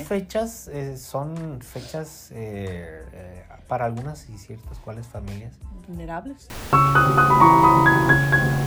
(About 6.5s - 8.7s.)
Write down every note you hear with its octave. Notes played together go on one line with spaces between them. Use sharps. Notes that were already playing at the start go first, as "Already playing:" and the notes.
C#3 C#6 E6
D#6 F#6
C#3
D#6 F#6
B5
E3 A#5 C#6
B5 D#6
C#3
G#6
C#3 G#6
G#6
C#3